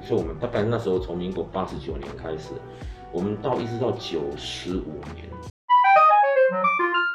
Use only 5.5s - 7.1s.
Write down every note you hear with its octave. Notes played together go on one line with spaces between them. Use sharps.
B5
G5
D#5
G#5
C#5
C5
F#3
D6
F4
F6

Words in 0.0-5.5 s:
所以，我们大概那时候从民国八十九年开始，我们到一直到九十五年。